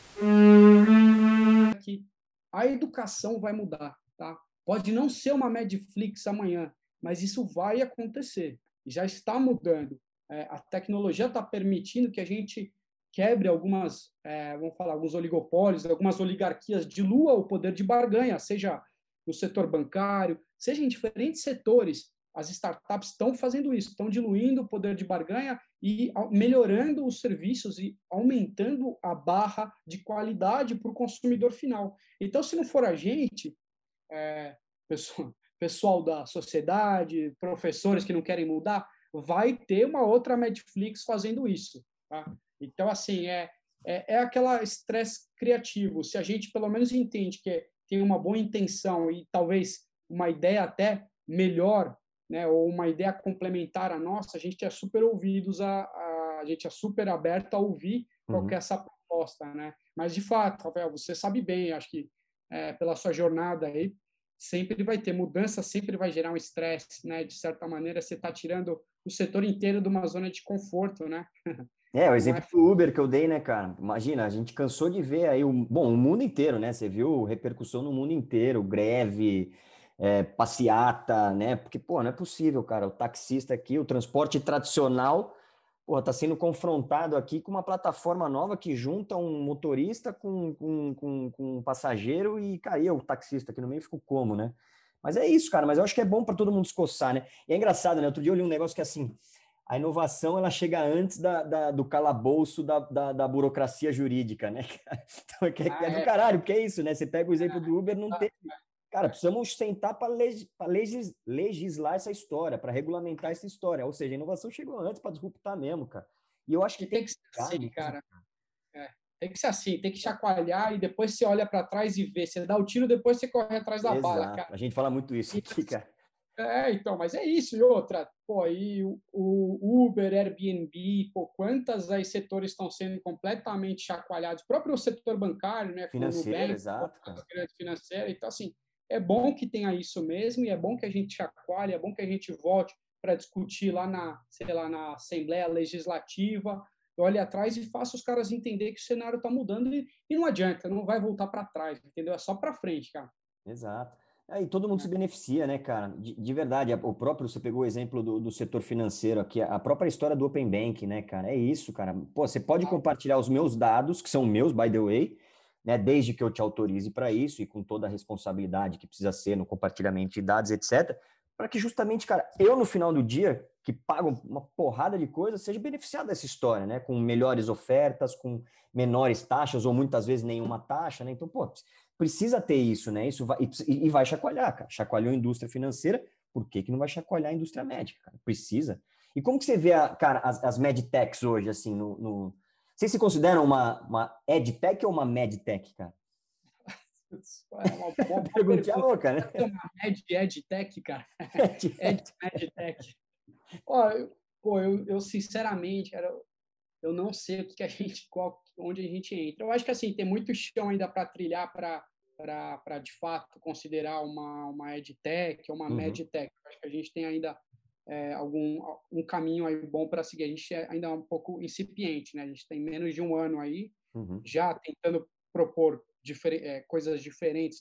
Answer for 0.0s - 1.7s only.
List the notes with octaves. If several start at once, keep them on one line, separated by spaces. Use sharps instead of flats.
G#3
A3
A3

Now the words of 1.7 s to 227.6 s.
que a educação vai mudar, tá? Pode não ser uma Medflix amanhã, mas isso vai acontecer. Já está mudando. É, a tecnologia está permitindo que a gente quebre algumas, é, vamos falar, alguns oligopólios, algumas oligarquias, dilua o poder de barganha, seja no setor bancário, seja em diferentes setores. As startups estão fazendo isso, estão diluindo o poder de barganha e melhorando os serviços e aumentando a barra de qualidade para o consumidor final. Então, se não for a gente, é, pessoal, pessoal da sociedade, professores que não querem mudar, vai ter uma outra Netflix fazendo isso. Tá? Então, assim, é, é, é aquela estresse criativo. Se a gente pelo menos entende que tem uma boa intenção e talvez uma ideia até melhor, né, ou uma ideia complementar à nossa, a gente é super ouvidos, a, a, a gente é super aberto a ouvir uhum. qual é essa proposta, né? Mas, de fato, Rafael, você sabe bem, acho que é, pela sua jornada aí, sempre vai ter mudança, sempre vai gerar um estresse, né? De certa maneira, você está tirando o setor inteiro de uma zona de conforto, né? É, o exemplo do Uber que eu dei, né, cara? Imagina, a gente cansou de ver aí, o, bom, o mundo inteiro, né? Você viu repercussão no mundo inteiro, greve, é, passeata, né? Porque, pô, não é possível, cara. O taxista aqui, o transporte tradicional está sendo confrontado aqui com uma plataforma nova que junta um motorista com, com, com, com um passageiro e caiu o taxista aqui no meio, ficou como, né? Mas é isso, cara. Mas eu acho que é bom para todo mundo se coçar, né? E é engraçado, né? Outro dia eu li um negócio que é assim, a inovação ela chega antes da, da do calabouço da, da, da, burocracia jurídica, né? Então, é, é, ah, é, do caralho, porque é isso, né? Você pega o exemplo do Uber, não tem Cara, precisamos sentar para legis, legislar essa história, para regulamentar essa história. Ou seja, a inovação chegou antes para disruptar mesmo, cara. E eu acho que tem, tem que ser assim, cara. É, tem que ser assim, tem que chacoalhar e depois você olha para trás e vê. Você dá o tiro, depois você corre atrás da Exato. bala, cara. A gente fala muito isso aqui, cara. É, então, mas é isso. E outra, pô, aí o, o Uber, Airbnb, pô, quantas aí setores estão sendo completamente chacoalhados? O próprio setor bancário, né? Financeiro, Nubank, exato. Financeiro. Então, assim, é bom que tenha isso mesmo e é bom que a gente chacoalhe, é bom que a gente volte para discutir lá na, sei lá, na Assembleia Legislativa, olhe atrás e faça os caras entender que o cenário está mudando e, e, não adianta, não vai voltar para trás, entendeu? É só para frente, cara. Exato. É, e todo mundo se beneficia, né, cara? De, de, verdade, o próprio, você pegou o exemplo do, do setor financeiro aqui, a própria história do Open Bank, né, cara? É isso, cara. Pô, você pode compartilhar os meus dados, que são meus, by the way, né, desde que eu te autorize para isso e com toda a responsabilidade que precisa ser no compartilhamento de dados, etc., para que justamente, cara, eu no final do dia, que pago uma porrada de coisas, seja beneficiado dessa história, né? Com melhores ofertas, com menores taxas ou muitas vezes nenhuma taxa, né? Então, pô, precisa ter isso, né? Isso vai, e, vai chacoalhar, cara. Chacoalhou a indústria financeira, por que, que não vai chacoalhar a indústria médica, cara? Precisa. E como que você vê, a, cara, as, as medtechs hoje, assim, no, no... Vocês se consideram uma, uma edtech ou uma medtech, cara? É uma boa pergunta louca, né? É ed, edtech, cara. Ed, edtech. Ó, eu, pô, eu, eu sinceramente, cara, eu não sei o que a gente, qual, onde a gente entra. Eu acho que assim tem muito chão ainda para trilhar para para de fato considerar uma uma edtech ou uma uhum. medtech. Eu acho que a gente tem ainda é, algum um caminho aí bom para seguir. A gente é ainda um pouco incipiente, né? A gente tem menos de um ano aí uhum. já tentando propor difer é, coisas diferentes